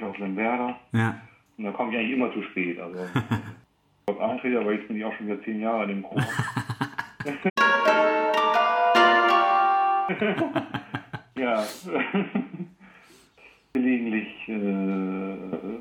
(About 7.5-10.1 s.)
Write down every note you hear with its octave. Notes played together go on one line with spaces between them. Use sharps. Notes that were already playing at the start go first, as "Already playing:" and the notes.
A#4 C#5
D#4 A4
A#5 D6
B4 F5
F4 A#4 D5 F5
G4 C#6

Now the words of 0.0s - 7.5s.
ich aus Lemberda. ja. Und da komme ich eigentlich immer zu spät. Also ich eintrete, aber jetzt bin ich auch schon wieder zehn Jahre in dem Chor.